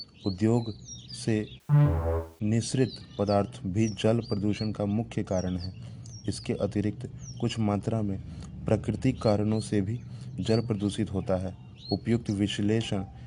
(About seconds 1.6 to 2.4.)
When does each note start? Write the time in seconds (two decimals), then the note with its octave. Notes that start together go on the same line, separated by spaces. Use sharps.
1.69 D3
1.86 E2
2.01 E2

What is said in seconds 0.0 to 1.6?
उद्योग से